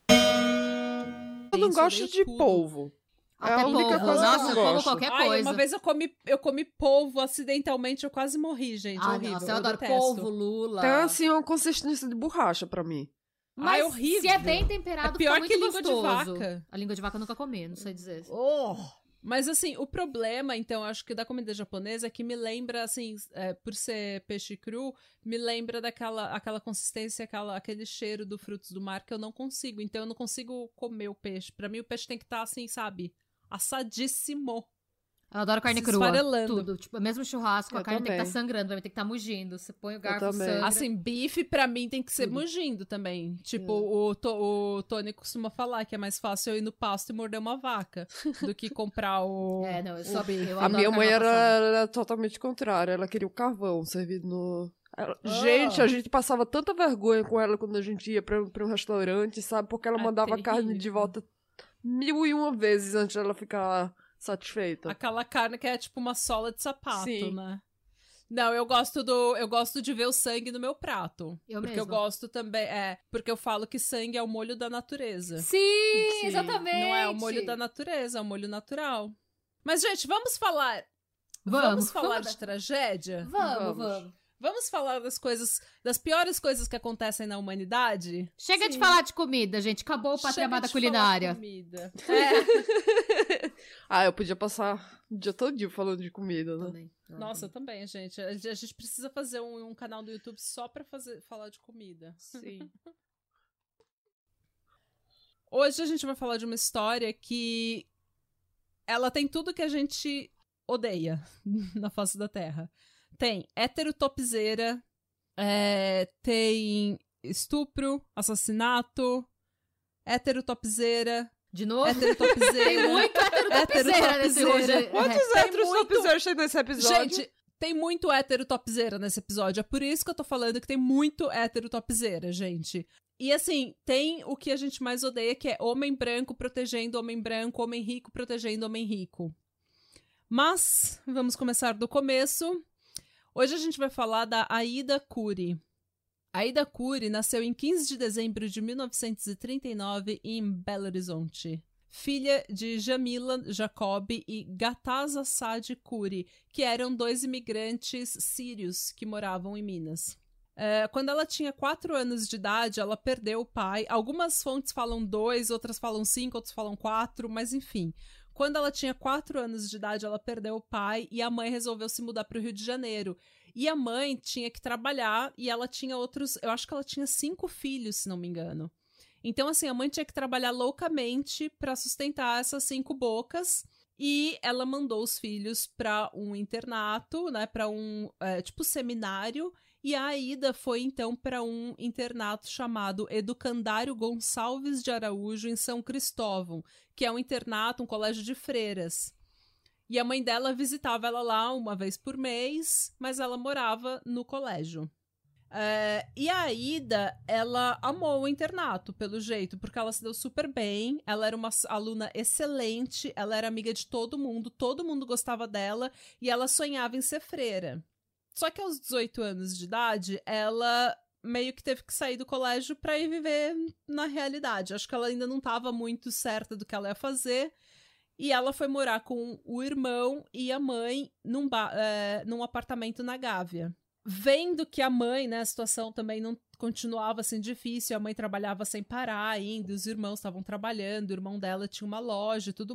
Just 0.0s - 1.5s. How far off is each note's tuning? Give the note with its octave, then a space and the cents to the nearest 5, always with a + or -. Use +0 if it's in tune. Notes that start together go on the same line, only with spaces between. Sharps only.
B3 -25 D#4 +0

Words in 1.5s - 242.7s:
só não gosto de tudo. polvo. É Até a única polvo. coisa Nossa, que eu eu como gosto. qualquer Ai, coisa. uma vez eu comi, eu comi polvo acidentalmente, eu quase morri, gente. Ah, horrível. nossa, eu adoro detesto. polvo, lula. Tem assim uma consistência de borracha pra mim. Mas Ai, horrível. se é bem temperado, É pior muito que língua de gostoso. vaca. A língua de vaca eu nunca comi, não sei dizer. Oh! Mas assim, o problema, então, acho que da comida japonesa é que me lembra, assim, é, por ser peixe cru, me lembra daquela aquela consistência, aquela, aquele cheiro do frutos do mar que eu não consigo. Então eu não consigo comer o peixe. Pra mim, o peixe tem que estar, assim, sabe? Assadíssimo. Eu adoro carne crua. esfarelando. Tudo. Tipo, mesmo churrasco, a Eu carne tem que também. estar sangrando, vai ter que estar mugindo. Você põe o garfo, também. sangra. Assim, bife pra mim tem que ser Tudo. mugindo também. Tipo, É. o, To- o Tony costuma falar que é mais fácil eu ir no pasto e morder uma vaca do que comprar o. É, não, eu só o bife. eu A minha mãe carne era, era totalmente contrária. Ela queria o carvão servido no. Ela- Ah. Gente, a gente passava tanta vergonha com ela quando a gente ia pra, pra um restaurante, sabe? Porque ela É mandava a terrível. carne de volta mil e uma vezes antes dela ficar satisfeita. Aquela carne que é tipo uma sola de sapato, Sim. né? Não, eu gosto do. Eu gosto de ver o sangue no meu prato. Eu porque mesma. eu gosto também. É, porque eu falo que sangue é o molho da natureza. Sim, Sim. exatamente. Não é o molho da natureza, é o molho natural. Mas, gente, vamos falar. Vamos, falar vamos. de tragédia? Vamos, Vamos. Vamos. Falar das coisas, das piores coisas que acontecem na humanidade? Chega de Sim. falar de comida, gente. Acabou o Pátria Amada de falar Culinária. comida. É. Ah, eu podia passar o dia todo dia falando de comida, né? Também. Nossa, eu também, gente. A, a gente precisa fazer um, um canal do YouTube só pra fazer, falar de comida. Sim. Hoje a gente vai falar de uma história que ela tem tudo que a gente odeia na face da Terra. Tem hétero topzeira, é, tem estupro, assassinato, hétero topzeira, De novo? hétero Tem topzeira. muito heterotopzeira nesse Heterotopzeira. hoje. Quantos Tem héteros muito- topzeiros tem nesse episódio? Gente, tem muito hétero topzeira nesse episódio. É por isso que eu tô falando que tem muito hétero topzeira, gente. E assim, tem o que a gente mais odeia, que é homem branco protegendo homem branco, homem rico protegendo homem rico. Mas, vamos começar do começo. Hoje a gente vai falar da Aida Curi. Aida Curi nasceu em 15 de dezembro de 1939 em Belo Horizonte. Filha de Jamila Jacob e Gataza Sadi Curi, que eram dois imigrantes sírios que moravam em Minas. É, quando ela tinha quatro anos de idade, ela perdeu o pai. Algumas fontes falam dois, outras falam cinco, outras falam quatro, mas enfim. Quando ela tinha quatro anos de idade, ela perdeu o pai e a mãe resolveu se mudar para o Rio de Janeiro. E a mãe tinha que trabalhar e ela tinha outros. Eu acho que ela tinha cinco filhos, se não me engano. Então, assim, a mãe tinha que trabalhar loucamente para sustentar essas cinco bocas. E ela mandou os filhos para um internato, né, para um é, tipo seminário, e a ida foi então para um internato chamado Educandário Gonçalves de Araújo em São Cristóvão, que é um internato, um colégio de freiras. E a mãe dela visitava ela lá uma vez por mês, mas ela morava no colégio. É, e a Ida, ela amou o internato, pelo jeito, porque ela se deu super bem, ela era uma aluna excelente, ela era amiga de todo mundo, todo mundo gostava dela, e ela sonhava em ser freira. Só que aos 18 anos de idade, ela meio que teve que sair do colégio para ir viver na realidade. Acho que ela ainda não estava muito certa do que ela ia fazer. E ela foi morar com o irmão e a mãe num, é, num apartamento na Gávea. Vendo que a mãe, né, a situação também não continuava assim difícil, a mãe trabalhava sem parar ainda, os irmãos estavam trabalhando, o irmão dela tinha uma loja e tudo